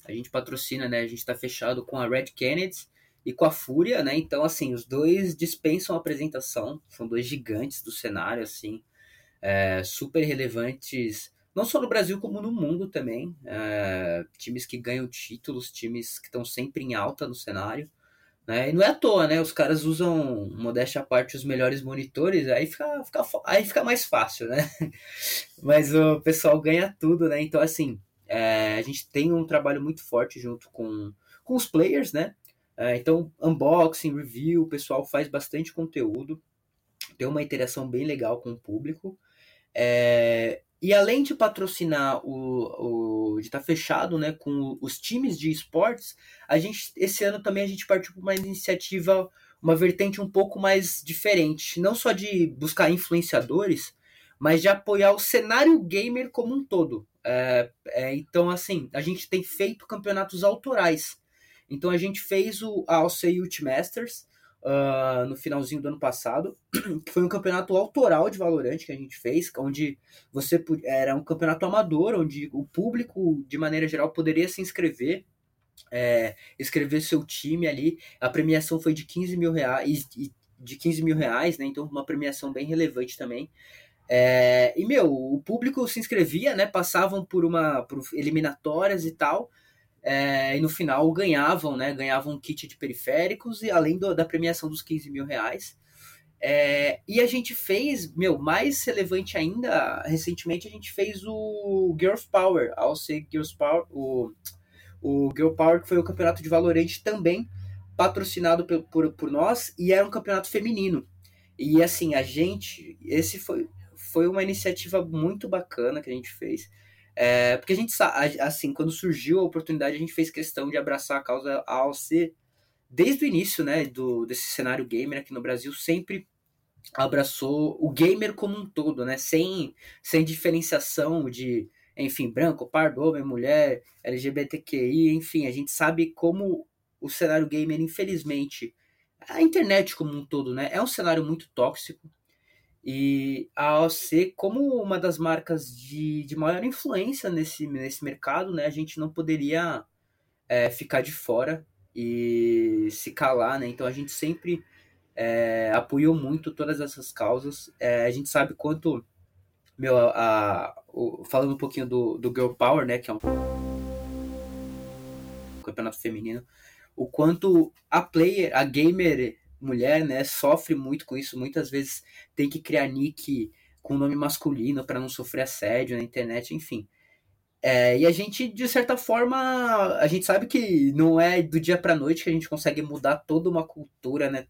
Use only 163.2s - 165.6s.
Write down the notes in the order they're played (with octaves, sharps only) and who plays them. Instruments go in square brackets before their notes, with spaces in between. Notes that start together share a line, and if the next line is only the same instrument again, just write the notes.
[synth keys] C2 C4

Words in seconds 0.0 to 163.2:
A gente patrocina, né? A gente está fechado com a Red Kennedy e com a Fúria, né? Então, assim, os dois dispensam apresentação, são dois gigantes do cenário, assim, é, super relevantes, não só no Brasil como no mundo também. É, times que ganham títulos, times que estão sempre em alta no cenário. Né? E não é à toa, né? Os caras usam, modéstia à parte, os melhores monitores, aí fica, fica, aí fica mais fácil, né? Mas o pessoal ganha tudo, né? Então, assim, é, a gente tem um trabalho muito forte junto com, com os players, né? É, então, unboxing, review, o pessoal faz bastante conteúdo, tem uma interação bem legal com o público. É, e além de patrocinar o, o de estar tá fechado, né, com os times de esportes, a gente esse ano também a gente partiu para uma iniciativa, uma vertente um pouco mais diferente, não só de buscar influenciadores, mas de apoiar o cenário gamer como um todo. É, é, então, assim, a gente tem feito campeonatos autorais. Então a gente fez o Alce Youth Masters, uh, no finalzinho do ano passado, que foi um campeonato autoral de Valorant que a gente fez, onde você era um campeonato amador, onde o público, de maneira geral, poderia se inscrever, é, escrever seu time ali. A premiação foi de 15 mil reais, de 15 mil reais, né? Então uma premiação bem relevante também. É, e meu, o público se inscrevia, né? Passavam por uma por eliminatórias e tal. É, e no final ganhavam, né? Ganhavam um kit de periféricos e além do, da premiação dos 15 mil reais. É, e a gente fez, meu, mais relevante ainda, recentemente a gente fez o Girls Power, ao ser Girls Power, o, o Girl Power, que foi o campeonato de Valorant também, patrocinado por, por, por nós, e era um campeonato feminino. E assim, a gente, esse foi, foi uma iniciativa muito bacana que a gente fez. É, porque a gente sabe, assim, quando surgiu a oportunidade, a gente fez questão de abraçar a causa AOC desde o início, né, do, desse cenário gamer aqui no Brasil, sempre abraçou o gamer como um todo, né, sem, sem diferenciação de, enfim, branco, pardo, homem, mulher, LGBTQI, enfim, a gente sabe como o cenário gamer, infelizmente, a internet como um todo, né, é um cenário muito tóxico, e a AOC, como uma das marcas de, de maior influência nesse, nesse mercado, né, a gente não poderia é, ficar de fora e se calar, né? Então a gente sempre é, apoiou muito todas essas causas. É, a gente sabe quanto, meu, a, a o, falando um pouquinho do, do Girl Power, né, que é um